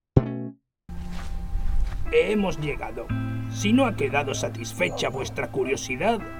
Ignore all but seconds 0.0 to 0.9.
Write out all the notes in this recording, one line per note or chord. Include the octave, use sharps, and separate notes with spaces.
B2 A3 C#4 D4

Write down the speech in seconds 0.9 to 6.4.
Hemos llegado. Si no ha quedado satisfecha vuestra curiosidad,